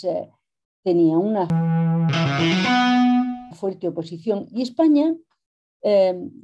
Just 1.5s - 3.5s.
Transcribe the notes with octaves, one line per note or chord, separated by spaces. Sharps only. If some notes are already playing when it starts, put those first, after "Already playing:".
Already playing: E3
C#3
E3
C#3
E3
F#3
B3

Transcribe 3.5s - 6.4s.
fuerte oposición. Y España, eh,